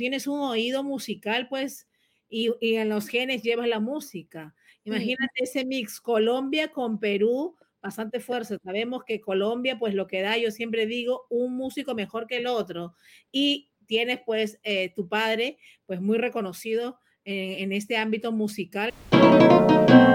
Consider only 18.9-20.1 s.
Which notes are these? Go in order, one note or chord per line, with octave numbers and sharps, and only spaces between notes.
D#2 D#3 F#3 A3 C#4 E4
E4
D#4
E4
F4
D#4
B2 F#3 A3 C4 D#4 E4